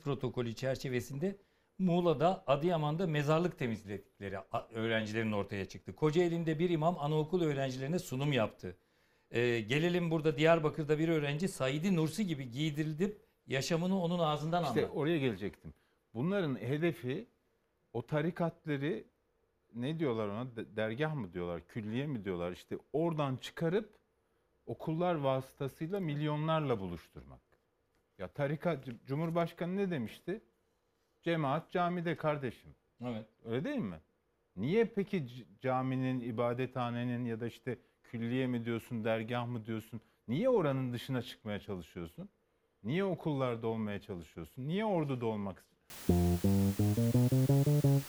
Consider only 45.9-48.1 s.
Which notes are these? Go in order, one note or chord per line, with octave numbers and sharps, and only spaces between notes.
F2
G2
G#2
A#2
B2
C3
C#3
D3
C#3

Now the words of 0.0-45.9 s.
protokolü çerçevesinde Muğla'da, Adıyaman'da mezarlık temizledikleri öğrencilerin ortaya çıktı. Kocaeli'nde bir imam anaokul öğrencilerine sunum yaptı. Ee, gelelim burada Diyarbakır'da bir öğrenci Saidi Nursi gibi giydirilip yaşamını onun ağzından İşte anlattı. oraya gelecektim. Bunların hedefi o tarikatları ne diyorlar ona De- dergah mı diyorlar, külliye mi diyorlar işte oradan çıkarıp okullar vasıtasıyla milyonlarla buluşturmak. Ya tarikat Cumhurbaşkanı ne demişti? Cemaat camide kardeşim. Evet. Öyle değil mi? Niye peki caminin, ibadethanenin ya da işte külliye mi diyorsun, dergah mı diyorsun? Niye oranın dışına çıkmaya çalışıyorsun? Niye okullarda olmaya çalışıyorsun? Niye orduda olmak